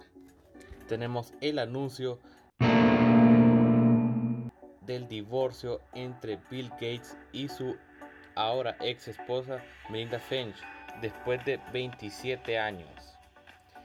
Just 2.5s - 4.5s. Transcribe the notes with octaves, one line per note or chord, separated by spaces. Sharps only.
B2 A3 A#3 D4